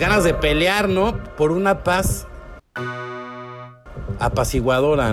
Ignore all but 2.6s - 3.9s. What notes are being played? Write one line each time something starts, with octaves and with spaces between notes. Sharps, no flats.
B2 F#6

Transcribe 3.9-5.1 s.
apaciguadora,